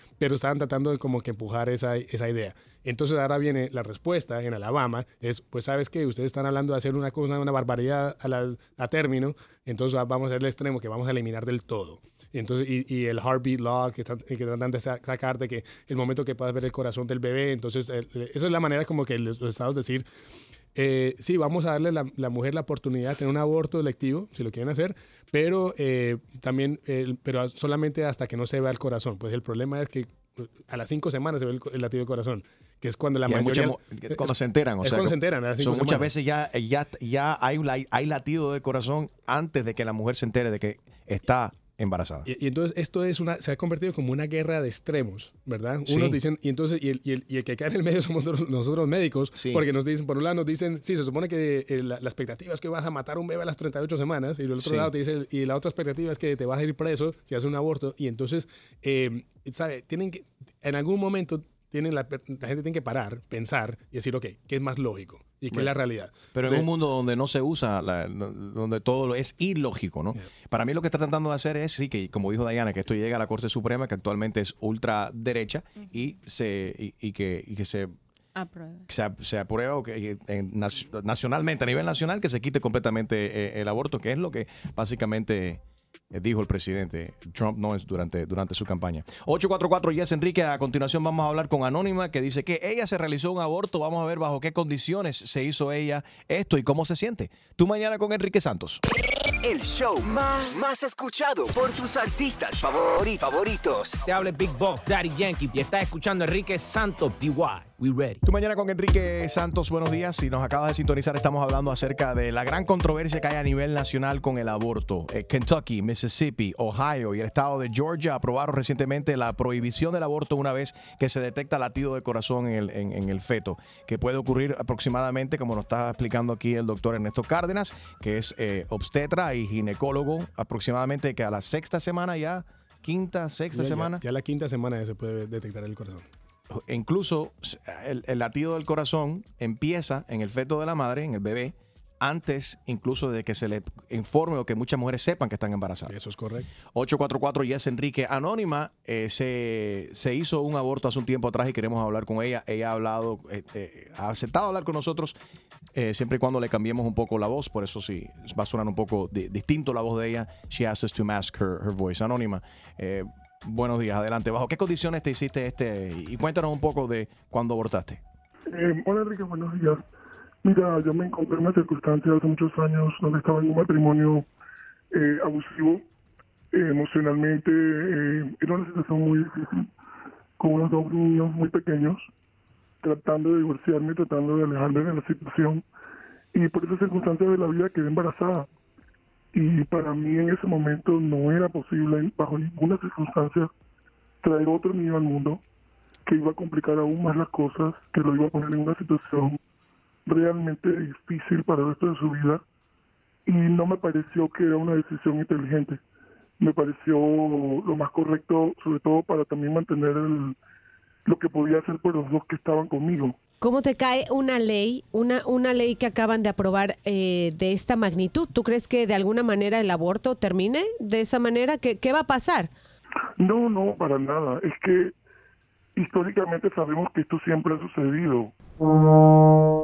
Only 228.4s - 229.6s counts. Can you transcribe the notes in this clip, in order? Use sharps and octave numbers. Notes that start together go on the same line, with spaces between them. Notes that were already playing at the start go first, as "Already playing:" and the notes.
D#3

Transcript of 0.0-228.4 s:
pero estaban tratando de como que empujar esa, esa idea. Entonces ahora viene la respuesta en Alabama, es, pues sabes que ustedes están hablando de hacer una cosa, una barbaridad a, la- a término, entonces vamos a hacer el extremo que vamos a eliminar del todo. Entonces, y, y el heartbeat law que, están- que tratan de sa- sacar de que el momento que puedas ver el corazón del bebé, entonces el- el- esa es la manera como que los estados decir, eh, sí, vamos a darle a la, la mujer la oportunidad de tener un aborto electivo, si lo quieren hacer, pero eh, también, el- pero solamente hasta que no se vea el corazón. Pues el problema es que eh, a las cinco semanas se ve el, el latido del corazón, que es cuando la mayoría... muchas mu- que cuando se enteran, o es sea, cuando se enteran, a las cinco son muchas veces ya, ya, ya hay, hay latido de corazón antes de que la mujer se entere de que está embarazada. Y, y entonces esto es una, se ha convertido como una guerra de extremos, ¿verdad? Sí. Unos dicen, y entonces, y el, y el- y el que cae en el medio somos nosotros, nosotros médicos, Sí. porque nos dicen, por un lado nos dicen, sí, se supone que eh, la, la expectativa es que vas a matar a un bebé a las 38 semanas, y del otro Sí. lado te dice, y la otra expectativa es que te vas a ir preso si haces un aborto, y entonces, eh, ¿sabe? Tienen que, en algún momento, tienen la, la gente tiene que parar, pensar y decir, ok, ¿qué es más lógico? ¿Y qué es la realidad? Pero en un mundo donde no se usa, la- donde todo es ilógico, ¿no? Para mí lo que está tratando de hacer es, sí, que como dijo Diana, que esto llega a la Corte Suprema, que actualmente es ultraderecha, y, se, y, y que, y que se Aprueba. se, se aprueba o que, eh, en nac- nacionalmente, a nivel nacional, que se quite completamente eh, el aborto, que es lo que básicamente eh, dijo el presidente Trump no es durante, durante su campaña. 844 Yes Enrique, a continuación vamos a hablar con Anónima, que dice que ella se realizó un aborto, vamos a ver bajo qué condiciones se hizo ella esto y cómo se siente. Tú mañana con Enrique Santos. El show más, más escuchado por tus artistas favori- favoritos. Te habla Big Boss, Daddy Yankee, y estás escuchando a Enrique Santos, DY. We ready. Tú mañana con Enrique Santos, buenos días. Si nos acabas de sintonizar, estamos hablando acerca de la gran controversia que hay a nivel nacional con el aborto. Eh, Kentucky, Mississippi, Ohio y el estado de Georgia aprobaron recientemente la prohibición del aborto una vez que se detecta latido de corazón en el, en- en el feto, que puede ocurrir aproximadamente, como nos está explicando aquí el doctor Ernesto Cárdenas, que es eh, obstetra y ginecólogo, aproximadamente que a la sexta semana ya, quinta, sexta ya- ya- semana. Ya, la quinta semana ya se puede detectar el corazón. Incluso el, el latido del corazón empieza en el feto de la madre, en el bebé, antes incluso de que se le informe o que muchas mujeres sepan que están embarazadas. Eso es correcto. 844 Yes Enrique Anónima eh, se, se hizo un aborto hace un tiempo atrás y queremos hablar con ella. Ella ha hablado, eh, eh, ha aceptado hablar con nosotros siempre y cuando le cambiemos un poco la voz. Por eso sí, va a sonar un poco di- distinto la voz de ella. She asked us to mask her, her voice. Anónima, buenos días, adelante. ¿Bajo qué condiciones te hiciste este? Y cuéntanos un poco de cuándo abortaste. Eh, hola Enrique, buenos días. Mira, yo me encontré en una circunstancia hace muchos años donde estaba en un matrimonio eh, abusivo, eh, emocionalmente, era una situación muy difícil, con unos dos niños muy pequeños, tratando de divorciarme, tratando de alejarme de la situación, y por esas circunstancias de la vida quedé embarazada. Y para mí en ese momento no era posible, bajo ninguna circunstancia, traer otro niño al mundo que iba a complicar aún más las cosas, que lo iba a poner en una situación realmente difícil para el resto de su vida. Y no me pareció que era una decisión inteligente. Me pareció lo más correcto, sobre todo para también mantener el- lo que podía hacer por los dos que estaban conmigo. ¿Cómo te cae una ley, una, una ley que acaban de aprobar eh, de esta magnitud? ¿Tú crees que de alguna manera el aborto termine de esa manera? ¿Qué, qué va a pasar? No, no, para nada. Es que históricamente sabemos que esto siempre ha sucedido.